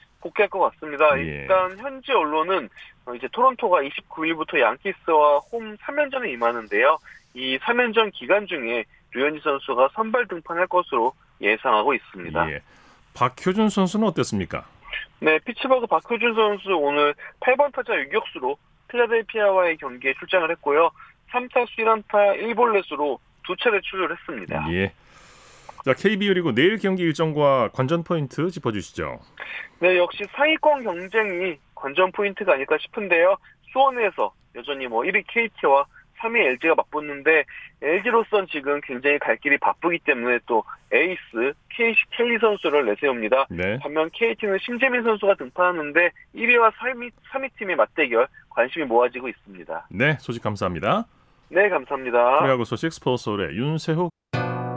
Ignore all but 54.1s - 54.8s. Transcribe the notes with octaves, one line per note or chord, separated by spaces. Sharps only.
B2 F3 B3 D4